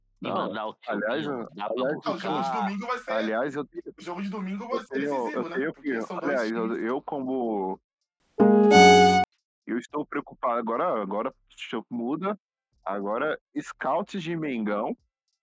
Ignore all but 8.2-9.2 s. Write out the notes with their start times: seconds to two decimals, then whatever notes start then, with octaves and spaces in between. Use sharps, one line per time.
8.40 G#3 A#3 G#4
8.71 F#2 D4 F#5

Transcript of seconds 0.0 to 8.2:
E Não, mandar o time, aliás, dá pra aliás, o jogo de domingo vai ser. Aliás, eu tenho, O jogo de domingo vai eu ser decisivo, eu né? Aliás, eu, eu como.